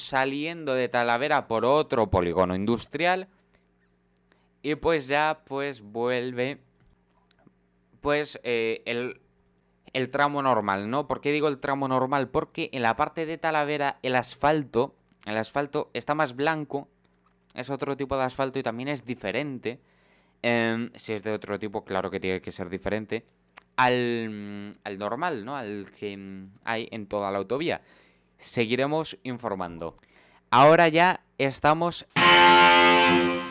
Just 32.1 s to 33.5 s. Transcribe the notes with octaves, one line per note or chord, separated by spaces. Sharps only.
F2 F3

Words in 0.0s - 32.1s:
saliendo de Talavera por otro polígono industrial. Y pues ya pues vuelve pues eh, el, el tramo normal, ¿no? ¿Por qué digo el tramo normal? Porque en la parte de Talavera el asfalto, el asfalto está más blanco, es otro tipo de asfalto y también es diferente. Em, si es de otro tipo, claro que tiene que ser diferente. Al, al normal, ¿no? Al que hay en toda la autovía. Seguiremos informando. Ahora ya estamos